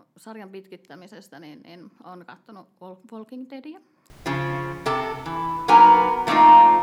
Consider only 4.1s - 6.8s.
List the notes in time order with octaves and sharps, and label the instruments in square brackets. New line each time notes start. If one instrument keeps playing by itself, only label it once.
[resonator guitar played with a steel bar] C#3 F3
C3 A4 A5
E3
F#3 A#3 B3 D#4 A#4 G#5
F3 A3 A#3 C4 D#4 F4